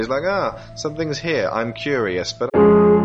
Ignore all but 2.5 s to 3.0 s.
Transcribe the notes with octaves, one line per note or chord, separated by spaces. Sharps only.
F2 F3 G#3 C#4 G#4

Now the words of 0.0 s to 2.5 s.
he's like, ah, something's here. I'm curious, but